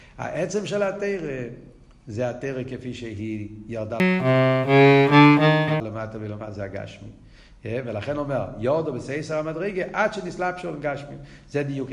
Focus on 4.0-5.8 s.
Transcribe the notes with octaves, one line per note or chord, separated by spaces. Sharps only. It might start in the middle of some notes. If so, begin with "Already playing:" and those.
Already playing: F#3
C3
C#3
D3
D#3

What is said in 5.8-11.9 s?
למטה ולמטה, זה הגשמי. אה, ולכן אומר, יורדו בסייסר המדרגה עד שנסלב שול גשמי. זה דיוק